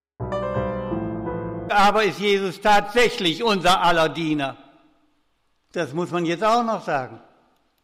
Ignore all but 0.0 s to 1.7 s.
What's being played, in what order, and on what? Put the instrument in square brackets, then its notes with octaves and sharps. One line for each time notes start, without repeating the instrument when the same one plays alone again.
[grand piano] B1 B2 G3
D5
C5
B1 B2 G3 C5
A1 A2 F3
A1 A2 F3 B4